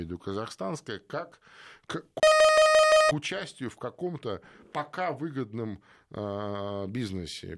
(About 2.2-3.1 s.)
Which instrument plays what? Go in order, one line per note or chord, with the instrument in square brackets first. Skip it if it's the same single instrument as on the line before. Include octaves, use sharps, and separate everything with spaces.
[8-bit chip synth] D#5